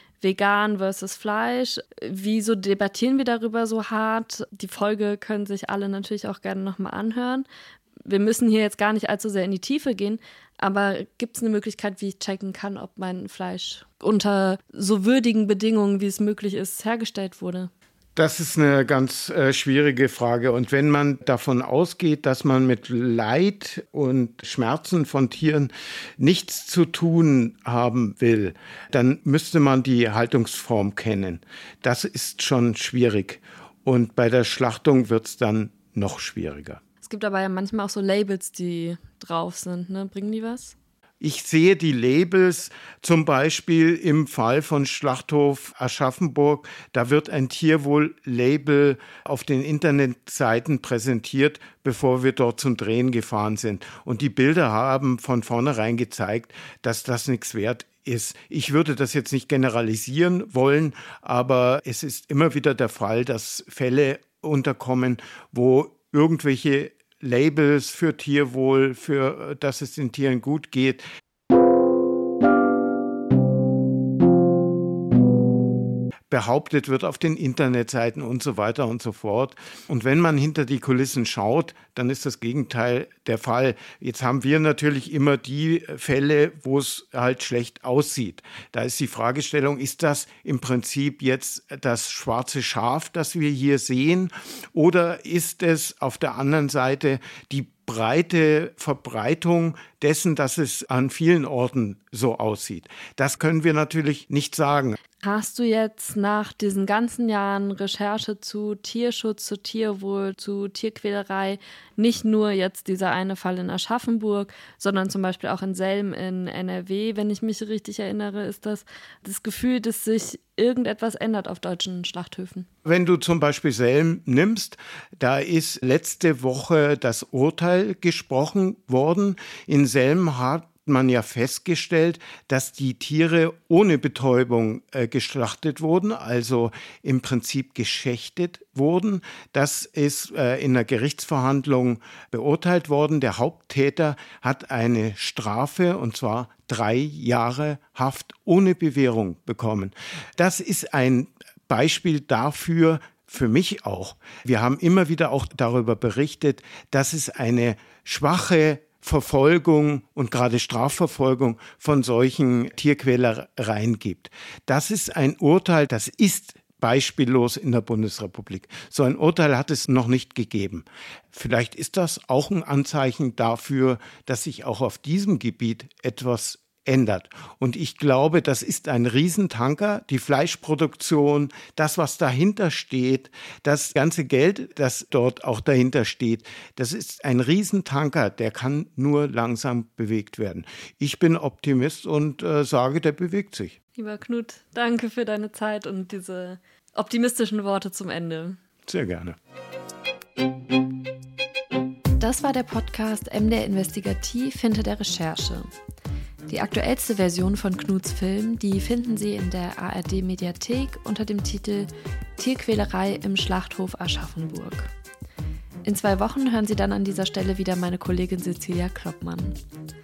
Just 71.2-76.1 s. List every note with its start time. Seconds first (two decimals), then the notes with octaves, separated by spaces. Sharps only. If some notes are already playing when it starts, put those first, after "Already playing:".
71.50 C4 F4 G#4 B4
72.41 B3 D4 G4 D5 F5
73.31 C3 G3 C4
74.20 F3 C4 F4
75.11 B2 G3 B3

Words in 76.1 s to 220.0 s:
behauptet wird auf den Internetseiten und so weiter und so fort. Und wenn man hinter die Kulissen schaut, dann ist das Gegenteil der Fall. Jetzt haben wir natürlich immer die Fälle, wo es halt schlecht aussieht. Da ist die Fragestellung, ist das im Prinzip jetzt das schwarze Schaf, das wir hier sehen, oder ist es auf der anderen Seite die breite Verbreitung dessen, dass es an vielen Orten so aussieht. Das können wir natürlich nicht sagen. Hast du jetzt nach diesen ganzen Jahren Recherche zu Tierschutz, zu Tierwohl, zu Tierquälerei nicht nur jetzt dieser eine Fall in Aschaffenburg, sondern zum Beispiel auch in Selm in NRW, wenn ich mich richtig erinnere, ist das das Gefühl, dass sich irgendetwas ändert auf deutschen Schlachthöfen? Wenn du zum Beispiel Selm nimmst, da ist letzte Woche das Urteil gesprochen worden. In Selm hat man ja festgestellt, dass die Tiere ohne Betäubung äh, geschlachtet wurden, also im Prinzip geschächtet wurden. Das ist äh, in der Gerichtsverhandlung beurteilt worden. Der Haupttäter hat eine Strafe und zwar drei Jahre Haft ohne Bewährung bekommen. Das ist ein Beispiel dafür, für mich auch. Wir haben immer wieder auch darüber berichtet, dass es eine schwache Verfolgung und gerade Strafverfolgung von solchen Tierquälereien gibt. Das ist ein Urteil, das ist beispiellos in der Bundesrepublik. So ein Urteil hat es noch nicht gegeben. Vielleicht ist das auch ein Anzeichen dafür, dass sich auch auf diesem Gebiet etwas ändert. Und ich glaube, das ist ein Riesentanker, die Fleischproduktion, das, was dahinter steht, das ganze Geld, das dort auch dahinter steht, das ist ein Riesentanker, der kann nur langsam bewegt werden. Ich bin Optimist und äh, sage, der bewegt sich. Lieber Knut, danke für deine Zeit und diese optimistischen Worte zum Ende. Sehr gerne. Das war der Podcast MDR Investigativ hinter der Recherche. Die aktuellste Version von Knuts Film, die finden Sie in der ARD Mediathek unter dem Titel Tierquälerei im Schlachthof Aschaffenburg. In zwei Wochen hören Sie dann an dieser Stelle wieder meine Kollegin Cecilia Kloppmann.